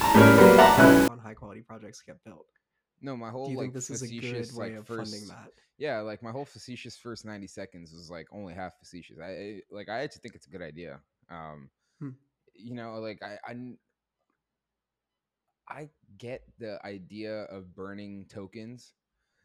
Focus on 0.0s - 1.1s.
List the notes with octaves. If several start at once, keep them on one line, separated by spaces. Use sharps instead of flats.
A5 A#5
A2 G3 C#4 A#4 C#5
F#3 G3 A#3 B3
E5 F#5 A5 A#5 D6
B1 B2 C#4 E4 B4 F#6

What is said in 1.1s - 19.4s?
on high quality projects get built. No, my whole Do you like think this is a good way like of first, funding that? Yeah, like my whole facetious first ninety seconds was like only half facetious. I like I actually think it's a good idea. Um, hmm. you know, like I, I I get the idea of burning tokens,